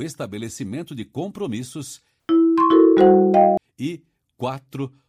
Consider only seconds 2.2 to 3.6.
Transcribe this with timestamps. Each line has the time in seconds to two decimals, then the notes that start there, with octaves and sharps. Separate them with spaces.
2.29 E4
2.58 C6 C#6
2.70 E4 F#4 A4 A#4
2.97 G3 F#4 C5 F#5
3.34 D#5 F5 G5